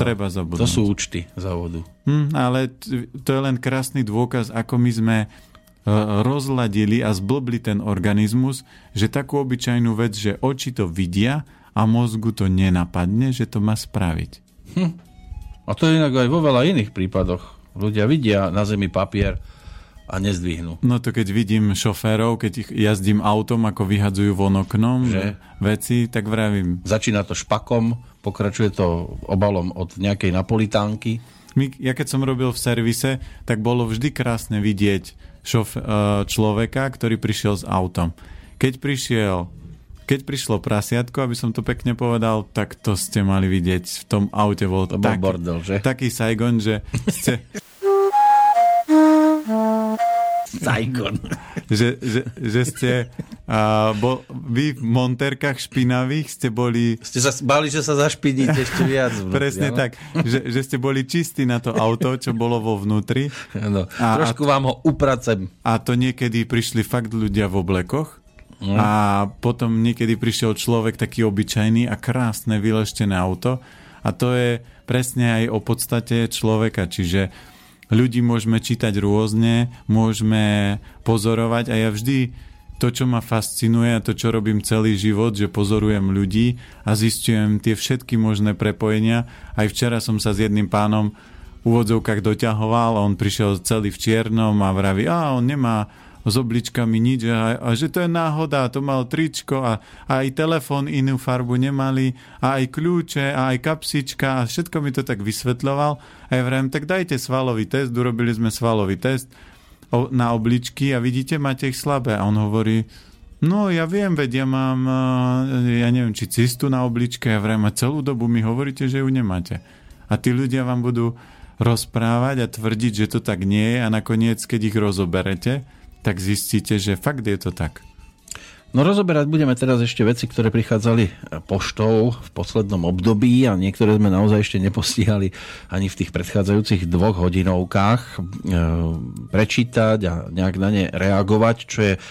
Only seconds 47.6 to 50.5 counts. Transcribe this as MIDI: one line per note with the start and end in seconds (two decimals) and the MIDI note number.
47.83 48.10 67
48.12 48.52 80
48.54 48.80 77
48.88 49.35 63
49.46 49.95 57
49.99 50.38 77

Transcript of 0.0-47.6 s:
treba zabudnúť. To sú účty za vodu. Hm, ale to je len krásny dôkaz, ako my sme e, rozladili a zblbli ten organizmus, že takú obyčajnú vec, že oči to vidia a mozgu to nenapadne, že to má spraviť. A to je inak aj vo veľa iných prípadoch. Ľudia vidia na zemi papier a nezdvihnú. No to keď vidím šoférov, keď ich jazdím autom, ako vyhadzujú von oknom Že? veci, tak vravím. Začína to špakom, pokračuje to obalom od nejakej napolitánky. My, ja keď som robil v servise, tak bolo vždy krásne vidieť šof, e, človeka, ktorý prišiel s autom. Keď prišiel keď prišlo prasiatko, aby som to pekne povedal, tak to ste mali vidieť. V tom aute bol, to bol taký, bordel, že? taký Saigon, že ste...